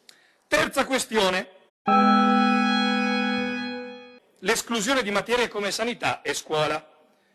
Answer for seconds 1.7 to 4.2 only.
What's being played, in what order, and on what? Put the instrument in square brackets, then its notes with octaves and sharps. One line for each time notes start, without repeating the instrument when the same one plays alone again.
[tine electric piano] G#3 G5 E6 [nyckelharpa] B3 G#5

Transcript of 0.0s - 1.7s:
Terza questione,